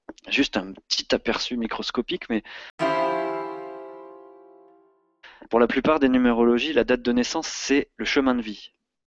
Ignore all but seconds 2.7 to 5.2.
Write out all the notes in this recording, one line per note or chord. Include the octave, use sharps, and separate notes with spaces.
F3 C#4 E4 F4 G4 C5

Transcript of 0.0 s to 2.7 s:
juste un petit aperçu microscopique, mais